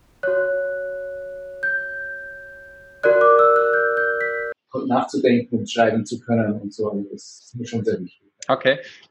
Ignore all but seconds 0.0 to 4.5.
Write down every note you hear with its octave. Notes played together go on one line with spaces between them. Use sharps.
F#4 C#5 F#6
G6
F#4 A#4 D5 F#6
D6
E6
F#6
G6
G6
B6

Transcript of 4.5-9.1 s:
nachzudenken und schreiben zu können und so. Also das ist mir schon sehr wichtig. Okay.